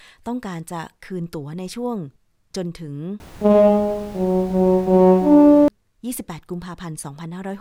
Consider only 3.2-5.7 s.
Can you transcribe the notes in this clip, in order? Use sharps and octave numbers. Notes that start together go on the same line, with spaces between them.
G#3
F#3
F#3
F#3
D4